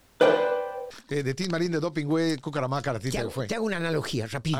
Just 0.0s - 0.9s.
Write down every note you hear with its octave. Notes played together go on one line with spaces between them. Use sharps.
B4 C5 D5 G5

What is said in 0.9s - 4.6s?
eh, de Tim Marín de Doping Way, Cucaramaca, Te Ratita que hago, fue. te hago una analogía rapidita.